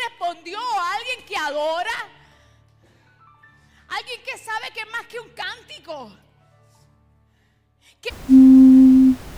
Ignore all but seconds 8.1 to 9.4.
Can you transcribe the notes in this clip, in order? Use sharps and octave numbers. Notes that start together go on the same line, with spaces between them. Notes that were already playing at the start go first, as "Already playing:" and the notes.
C4